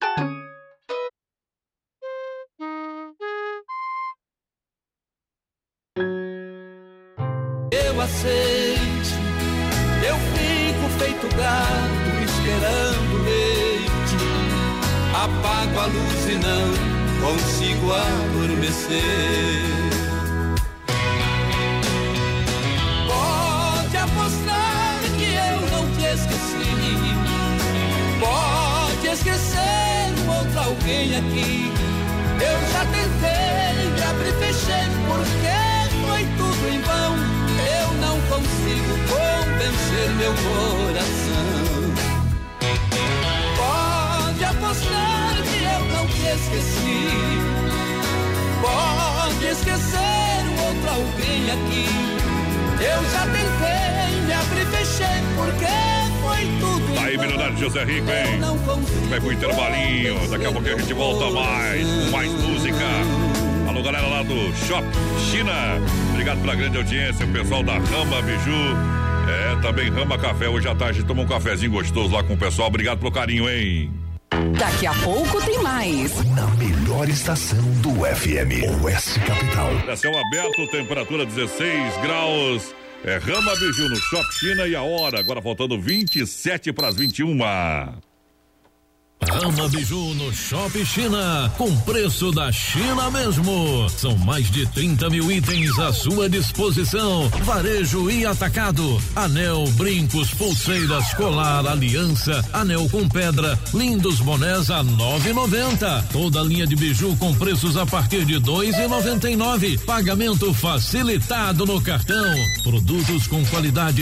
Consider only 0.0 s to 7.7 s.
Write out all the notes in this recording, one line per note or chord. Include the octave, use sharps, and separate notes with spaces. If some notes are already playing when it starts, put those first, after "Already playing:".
F#4 G#4 G5 A5 F#6
D3 C4 C#4 C#5 D#6
B4 D#5 E5
C5
D#4
G#4
C6
F#3 G#6
A2 C3 C4